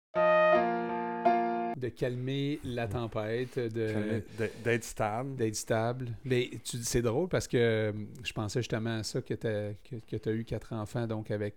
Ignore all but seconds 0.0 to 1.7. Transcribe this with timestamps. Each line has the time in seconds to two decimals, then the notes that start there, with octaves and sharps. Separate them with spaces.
0.15 F3 D#5
0.52 A#3 F4
0.89 F3
1.25 A#3 F4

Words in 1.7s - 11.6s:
De calmer la tempête, de D'être- stable. d'être stable. Mais tu- c'est drôle parce que euh, je pensais justement à ça que tu as, que, as eu quatre enfants donc avec